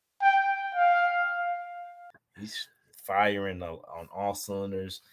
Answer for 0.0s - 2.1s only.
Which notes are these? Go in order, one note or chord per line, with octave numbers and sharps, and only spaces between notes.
G5
F5